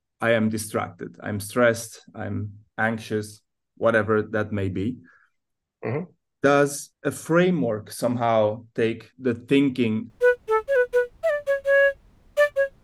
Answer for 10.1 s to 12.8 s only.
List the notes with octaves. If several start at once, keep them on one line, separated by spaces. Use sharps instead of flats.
B4
A4
C#5
B4
B4
E5
D5
C#5
C#5
D5
C#5